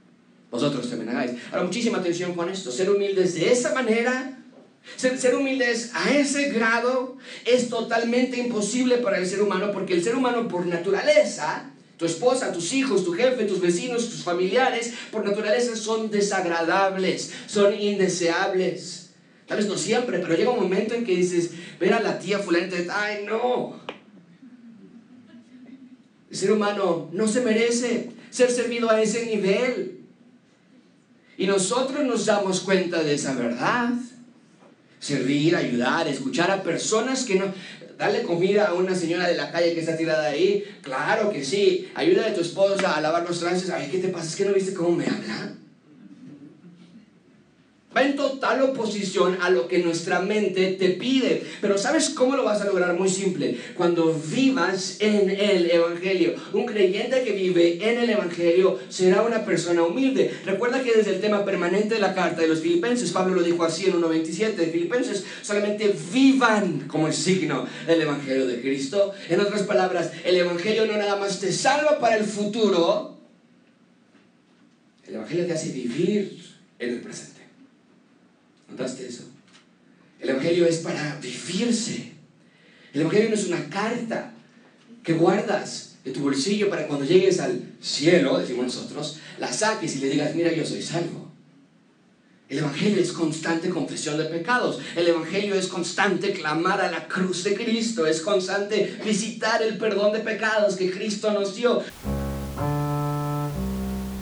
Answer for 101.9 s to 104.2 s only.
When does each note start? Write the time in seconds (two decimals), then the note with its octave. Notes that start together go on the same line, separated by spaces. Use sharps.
102.04 C#2
102.57 D3
103.53 C2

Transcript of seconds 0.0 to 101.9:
vosotros también hagáis. Ahora, muchísima atención con esto. Ser humildes de esa manera, ser, ser humildes a ese grado, es totalmente imposible para el ser humano, porque el ser humano por naturaleza, tu esposa, tus hijos, tu jefe, tus vecinos, tus familiares, por naturaleza son desagradables, son indeseables. Tal vez no siempre, pero llega un momento en que dices, ver a la tía fulana, ay no. El ser humano no se merece ser servido a ese nivel. Y nosotros nos damos cuenta de esa verdad. servir, ayudar, escuchar a personas que no... Darle comida a una señora de la calle que está tirada ahí, claro que sí. Ayuda a tu esposa a lavar los trastes. Ay, ¿qué te pasa? ¿Es que no viste cómo me habla? Va en total oposición a lo que nuestra mente te pide. Pero ¿sabes cómo lo vas a lograr? Muy simple. Cuando vivas en el Evangelio. Un creyente que vive en el Evangelio será una persona humilde. Recuerda que desde el tema permanente de la carta de los filipenses, Pablo lo dijo así en 1.27 de Filipenses, solamente vivan como el signo del Evangelio de Cristo. En otras palabras, el Evangelio no nada más te salva para el futuro. El Evangelio te hace vivir en el presente. ¿Notaste eso? El Evangelio es para vivirse. El Evangelio no es una carta que guardas de tu bolsillo para cuando llegues al cielo, decimos nosotros, la saques y le digas, mira, yo soy salvo. El Evangelio es constante confesión de pecados. El Evangelio es constante clamar a la cruz de Cristo. Es constante visitar el perdón de pecados que Cristo nos dio.